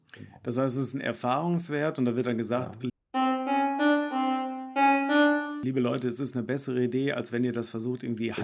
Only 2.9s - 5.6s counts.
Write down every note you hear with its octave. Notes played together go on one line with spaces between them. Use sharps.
C4
C#4
D4
C4
C#4
D4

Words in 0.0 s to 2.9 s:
Genau. Das heißt, es ist ein Erfahrungswert und da wird dann gesagt, ja.